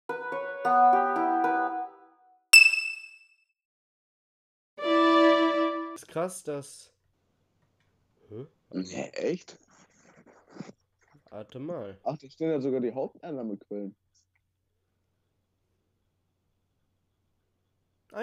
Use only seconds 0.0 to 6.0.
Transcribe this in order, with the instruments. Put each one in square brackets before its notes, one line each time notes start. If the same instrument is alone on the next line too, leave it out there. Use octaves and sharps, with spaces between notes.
[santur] B4
C#5
B3
G4
E4
B4
[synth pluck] E7
[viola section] E4 D5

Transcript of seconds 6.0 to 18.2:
es krass, dass. Hä? Nee, echt? Warte mal. Ach, da stehen ja sogar die Haupteinnahmequellen. Ah